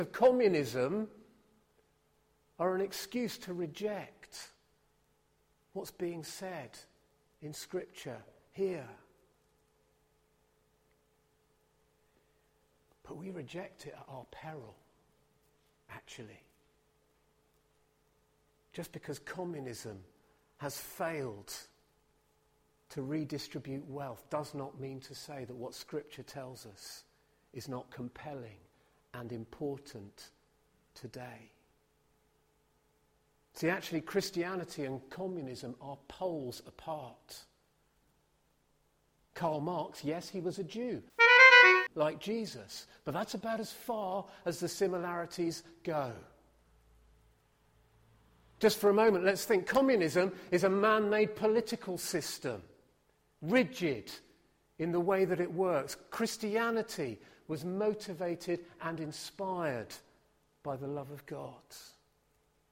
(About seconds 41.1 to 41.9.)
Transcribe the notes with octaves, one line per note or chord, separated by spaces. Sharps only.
A#4
B4
C5
B4
F#4